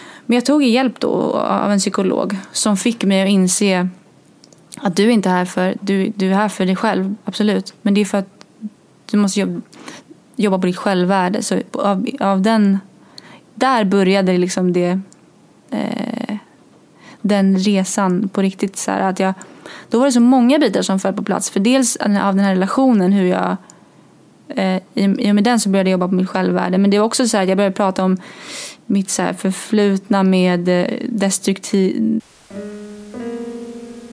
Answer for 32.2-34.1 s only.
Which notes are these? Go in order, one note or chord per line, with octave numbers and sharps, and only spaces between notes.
G3
G#3
B3
A#3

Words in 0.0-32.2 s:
men jag tog hjälp då av en psykolog som fick mig att inse att du är här för, du, du är här för dig själv, absolut. Men det är för att du måste jobba, jobba på ditt självvärde. Så av, av den, där började liksom det, eh, den resan på riktigt. Så här, att jag, då var det så många bitar som föll på plats. För dels av den här relationen, hur jag eh, i, I och med den så började jag jobba på mitt självvärde. Men det var också så här att jag började prata om mitt så här förflutna med eh, destruktiv,